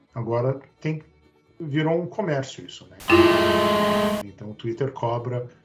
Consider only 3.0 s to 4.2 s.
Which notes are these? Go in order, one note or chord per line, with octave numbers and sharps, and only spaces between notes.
F#2 G#3 A3 E4 F4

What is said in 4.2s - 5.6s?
Então, o Twitter cobra